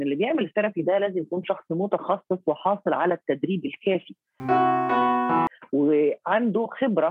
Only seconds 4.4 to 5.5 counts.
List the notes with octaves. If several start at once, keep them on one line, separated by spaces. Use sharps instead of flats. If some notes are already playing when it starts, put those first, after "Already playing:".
Already playing: C3
E4 F#4
B3 F#4
E3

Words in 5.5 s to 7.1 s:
وعنده خبرة